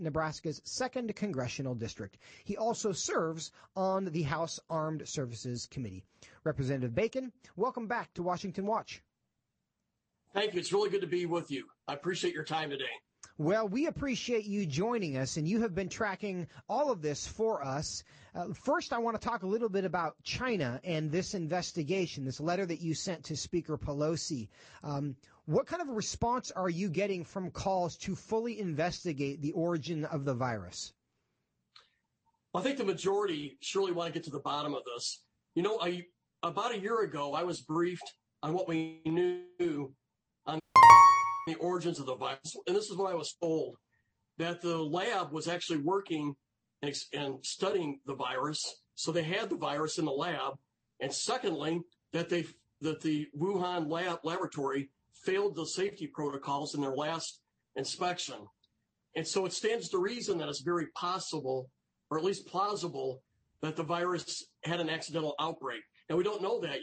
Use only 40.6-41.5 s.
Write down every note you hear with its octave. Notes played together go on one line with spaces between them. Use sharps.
C6
A#5
C#6